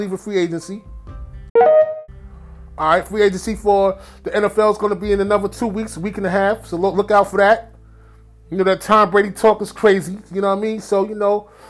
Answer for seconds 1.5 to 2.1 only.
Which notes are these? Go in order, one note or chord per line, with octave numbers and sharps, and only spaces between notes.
A#4
F#5
D#5